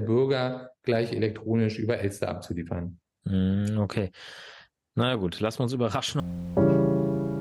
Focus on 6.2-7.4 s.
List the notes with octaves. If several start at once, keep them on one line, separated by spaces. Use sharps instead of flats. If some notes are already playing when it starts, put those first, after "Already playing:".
Already playing: F2
C#3 E3 G3 C#4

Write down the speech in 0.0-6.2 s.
Bürger, gleich elektronisch über Elster abzuliefern. Hm, okay. Na gut, lassen wir uns überraschen,